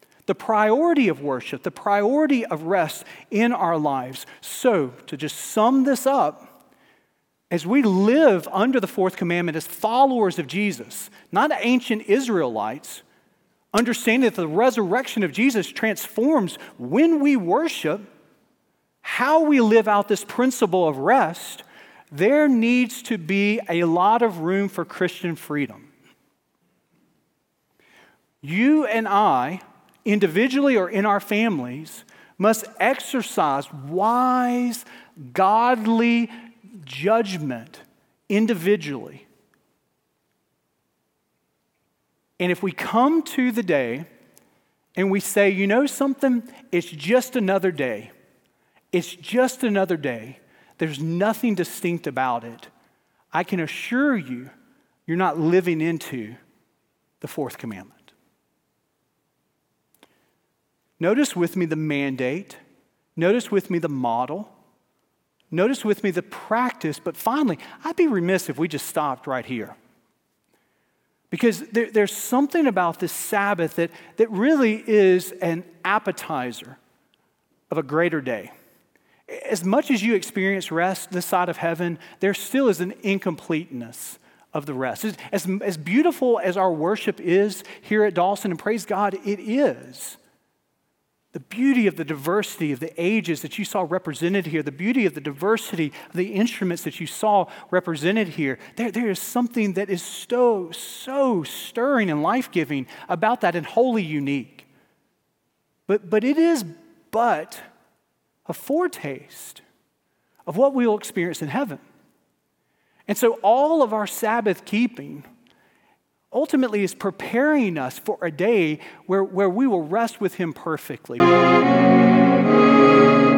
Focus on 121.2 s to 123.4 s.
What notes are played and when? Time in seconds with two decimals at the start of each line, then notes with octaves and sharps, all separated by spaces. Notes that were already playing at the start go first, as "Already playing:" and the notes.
Already playing: C3 F#3 C4 F4 G#4
121.64 C3 F#3 A#3 C#4 F#4
122.46 C3 D#3 A#3 C#4 G#4